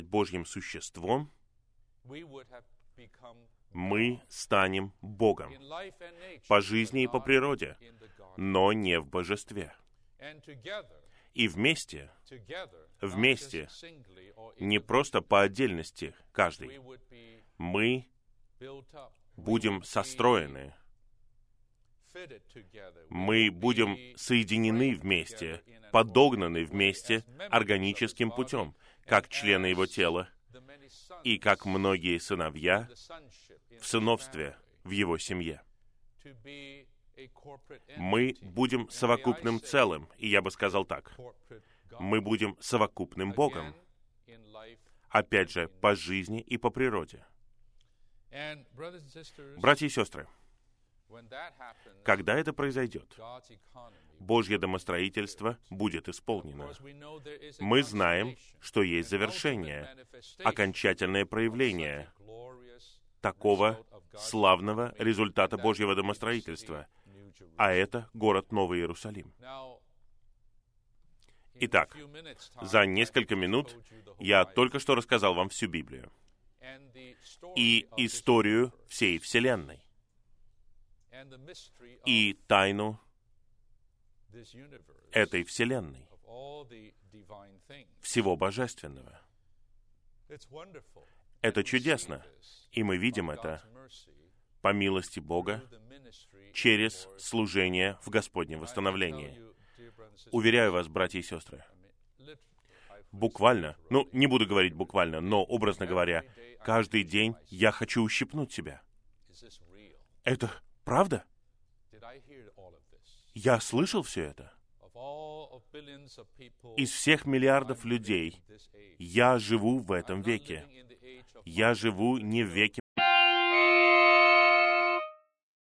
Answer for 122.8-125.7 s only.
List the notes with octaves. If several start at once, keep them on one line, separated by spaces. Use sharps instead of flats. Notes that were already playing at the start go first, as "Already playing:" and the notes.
F4 G5
D#5 E6 C#7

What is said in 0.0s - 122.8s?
Божьим существом, мы станем Богом. По жизни и по природе, но не в божестве. И вместе, вместе, не просто по отдельности каждый, мы будем состроены, мы будем соединены вместе, подогнаны вместе органическим путем, как члены его тела, и как многие сыновья в сыновстве в его семье. Мы будем совокупным целым, и я бы сказал так, мы будем совокупным Богом, опять же, по жизни и по природе. Братья и сестры, когда это произойдет, Божье домостроительство будет исполнено. Мы знаем, что есть завершение, окончательное проявление такого славного результата Божьего домостроительства, а это город Новый Иерусалим. Итак, за несколько минут я только что рассказал вам всю Библию и историю всей Вселенной и тайну этой Вселенной, всего Божественного. Это чудесно, и мы видим это по милости Бога через служение в Господнем восстановлении. Уверяю вас, братья и сестры, буквально, ну, не буду говорить буквально, но, образно говоря, каждый день я хочу ущипнуть себя. Это правда? Я слышал все это. Из всех миллиардов людей я живу в этом веке. Я живу не в веке